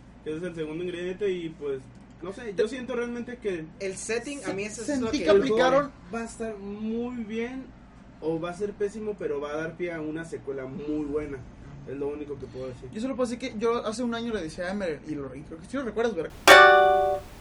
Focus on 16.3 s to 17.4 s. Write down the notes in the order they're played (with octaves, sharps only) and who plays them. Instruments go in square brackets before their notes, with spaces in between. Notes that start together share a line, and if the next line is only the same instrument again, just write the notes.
[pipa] G3 F#4 D5 F#5